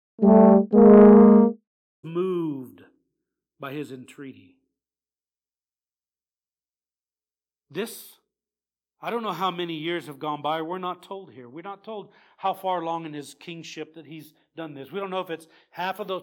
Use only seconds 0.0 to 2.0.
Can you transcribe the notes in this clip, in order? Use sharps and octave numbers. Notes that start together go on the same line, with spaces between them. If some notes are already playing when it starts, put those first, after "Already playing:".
G3 A3
G#3 A#3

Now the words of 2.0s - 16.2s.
moved by his entreaty. This, I don't know how many years have gone by. We're not told here. We're not told how far along in his kingship that he's done this. We don't know if it's half of those